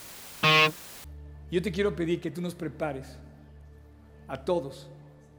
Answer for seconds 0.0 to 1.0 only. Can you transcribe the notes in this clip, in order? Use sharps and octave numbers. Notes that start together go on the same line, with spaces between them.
D#3